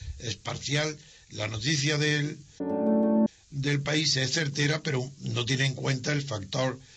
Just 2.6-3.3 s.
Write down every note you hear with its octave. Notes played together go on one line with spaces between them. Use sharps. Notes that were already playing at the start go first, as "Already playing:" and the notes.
Already playing: F#2 D3 F#3 D4
A2
A3
A3